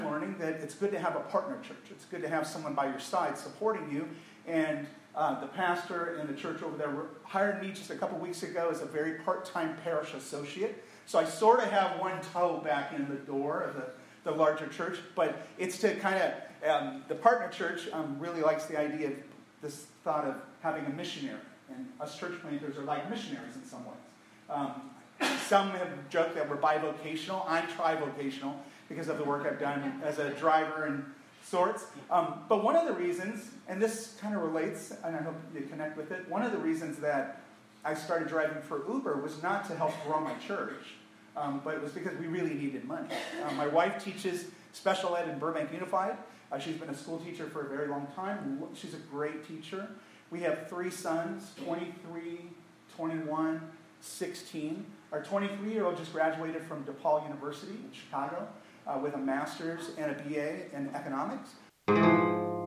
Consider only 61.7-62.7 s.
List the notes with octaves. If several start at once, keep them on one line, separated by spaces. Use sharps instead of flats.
G#2
E3
F3